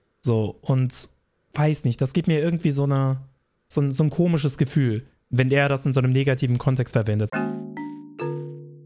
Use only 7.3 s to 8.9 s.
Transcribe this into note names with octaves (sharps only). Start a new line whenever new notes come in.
D#3 G#3 A#3 C#4 F#4 G#5
D4
D3 C4 F4 A4